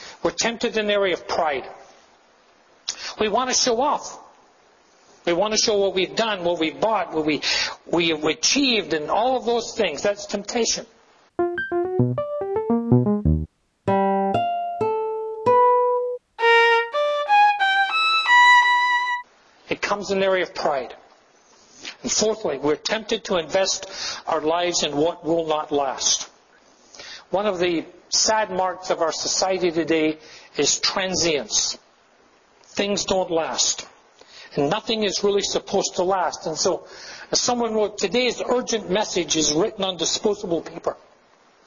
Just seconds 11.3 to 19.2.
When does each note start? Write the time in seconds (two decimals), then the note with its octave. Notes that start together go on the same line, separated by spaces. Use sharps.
11.39 F4
11.58 G6
11.72 F4
11.85 F#4
11.99 B2
12.18 D5
12.41 G4
12.56 A4
12.70 A#3
12.92 B2
13.06 G#3
13.25 D#2
13.88 G3
14.34 F5
14.81 A4
15.46 B4
16.41 A#4
16.94 D5
17.28 G#5
17.61 G5
17.92 E6
18.28 B5
18.64 B5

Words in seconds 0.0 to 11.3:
We're tempted in the area of pride. We want to show off. We want to show what we've done, what we've bought, what we, we have achieved, and all of those things. That's temptation.